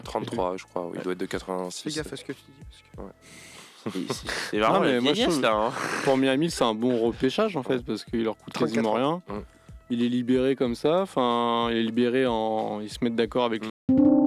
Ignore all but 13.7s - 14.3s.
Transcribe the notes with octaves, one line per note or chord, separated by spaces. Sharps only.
C4
D4
D#4